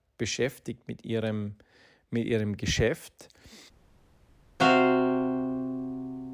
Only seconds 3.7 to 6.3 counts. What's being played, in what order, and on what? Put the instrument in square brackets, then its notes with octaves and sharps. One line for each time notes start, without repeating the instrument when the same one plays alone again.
[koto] C3 F#4 C5 F5